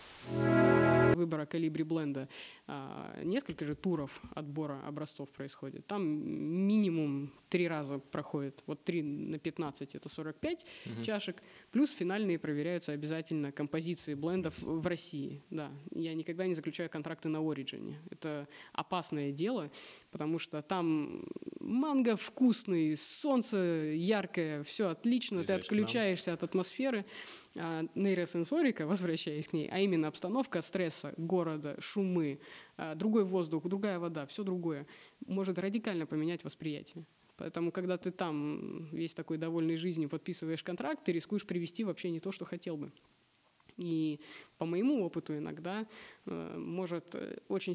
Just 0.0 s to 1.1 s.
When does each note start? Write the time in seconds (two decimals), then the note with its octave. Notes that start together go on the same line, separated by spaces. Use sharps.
0.24 E2 B2 G#3 C#4 E4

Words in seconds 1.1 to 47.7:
выбора калибри бленда а, несколько же туров отбора образцов происходит. Там минимум три раза проходит. Вот 3 на 15 это 45 угу. чашек. Плюс финальные проверяются обязательно композиции блендов в России. Да, я никогда не заключаю контракты на Origin. Это опасное дело, потому что там манго вкусный, солнце яркое, все отлично, ты отключаешься от атмосферы. А, нейросенсорика, возвращаясь к ней, а именно обстановка стресса, города, шумы, а, другой воздух, другая вода, все другое, может радикально поменять восприятие. Поэтому, когда ты там весь такой довольный жизнью подписываешь контракт, ты рискуешь привести вообще не то, что хотел бы. И по моему опыту иногда э, может э, очень